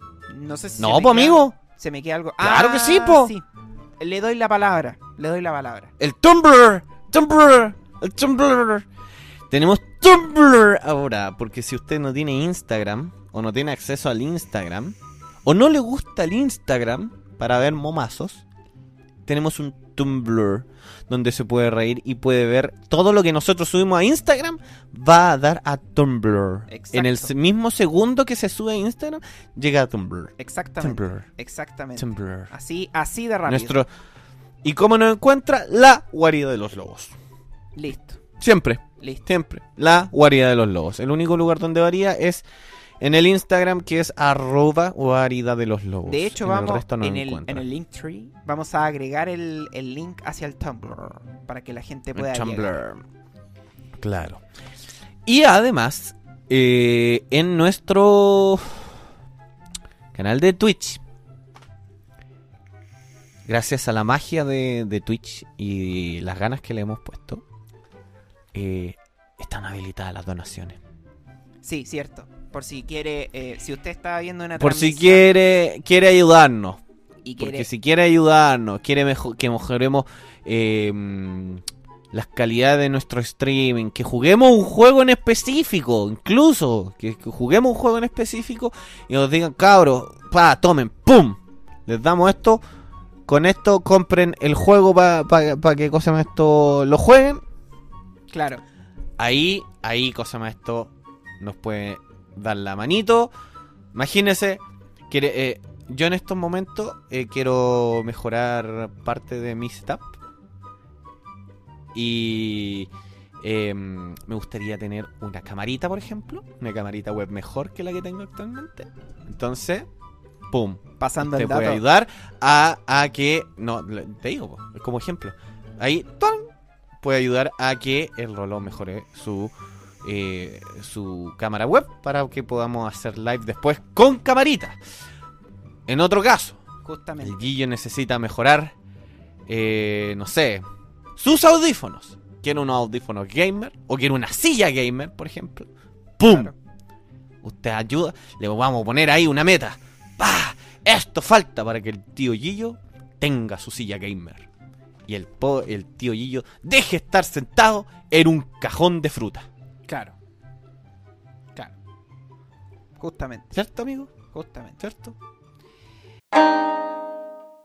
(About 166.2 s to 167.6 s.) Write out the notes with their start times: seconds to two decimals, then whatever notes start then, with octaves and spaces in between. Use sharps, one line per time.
166.33 G#3 C4 D4 D#4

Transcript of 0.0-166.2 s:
No sé si No, pues, amigo. Se me queda algo. Claro que sí, Ah, po. Le doy la palabra, le doy la palabra. El Tumblr. Tumblr. El Tumblr. Tenemos Tumblr ahora. Porque si usted no tiene Instagram. O no tiene acceso al Instagram. O no le gusta el Instagram. Para ver momazos. Tenemos un Tumblr. Donde se puede reír y puede ver todo lo que nosotros subimos a Instagram. Va a dar a Tumblr. Exacto. En el mismo segundo que se sube a Instagram. Llega a Tumblr. Exactamente. Tumblr. Exactamente. Tumblr. Así, así de rápido. Nuestro. ¿Y cómo nos encuentra? La guarida de los lobos. Listo, Siempre, listo. siempre. La guarida de los lobos. El único lugar donde varía es en el Instagram que es arroba guarida de los lobos. De hecho, En el vamos resto no en, el, en el Linktree, vamos a agregar el, el link hacia el Tumblr para que la gente El pueda llegar. Tumblr. Claro. Y además, eh, en nuestro canal de Twitch, gracias a la magia de, de Twitch y las ganas que le hemos puesto, eh, están habilitadas las donaciones. Sí, cierto. Por si quiere, eh, si usted está viendo una Por si quiere, quiere ayudarnos. y Porque si quiere ayudarnos, quiere mejo- que mejoremos eh, mm, las calidades de nuestro streaming, que juguemos un juego en específico, incluso, que, que juguemos un juego en específico y nos digan, cabros, pa, tomen, pum, les damos esto, con esto compren el juego para pa, que cosa más esto lo jueguen. claro, Ahí, ahí cosa más esto nos puede dar la manito. Imagínense, quiere, eh, yo en estos momentos eh, quiero mejorar parte de mi setup. Y eh, me gustaría tener una camarita, por ejemplo. Una camarita web mejor que la que tengo actualmente. Entonces, ¡pum! pasando Te puede ayudar a, a que... No, te digo, como ejemplo. Ahí, ¡tan! Puede ayudar a que el Rolo mejore su... eh, su cámara web para que podamos hacer live después con camarita. En otro caso, Justamente. el Guillo necesita mejorar, eh, no sé, sus audífonos. Quiere unos audífonos gamer o quiere una silla gamer, por ejemplo. ¡Pum! Claro. Usted ayuda, le vamos a poner ahí una meta. ¡Pah! Esto falta para que el tío Gillo tenga su silla gamer. Y el, po- el tío Gillo deje estar sentado en un cajón de fruta. Claro. Claro. Justamente, ¿Cierto, amigo? justamente. ¿Cierto?